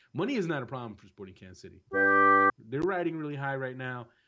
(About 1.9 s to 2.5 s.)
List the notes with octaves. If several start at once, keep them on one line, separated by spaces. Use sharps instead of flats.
G2 G4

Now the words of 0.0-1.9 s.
Money is not a problem for Sporting Kansas City.